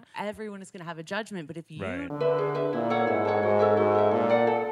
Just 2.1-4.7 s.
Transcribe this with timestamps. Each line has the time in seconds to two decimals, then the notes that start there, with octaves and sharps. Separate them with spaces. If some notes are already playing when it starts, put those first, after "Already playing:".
Already playing: D3
2.20 B4 E5
2.38 G#4
2.55 B4 E5
2.73 A#2 E4
2.90 A4 C#5 F#5
3.07 G#2 E4
3.25 A4 C#5 F#5
3.43 G#2 F#4
3.59 A4 C#5 E5
3.77 G#2 F#4
3.95 A4 C#5 E5
4.11 A#2 A4
4.30 D5 F#5
4.47 A4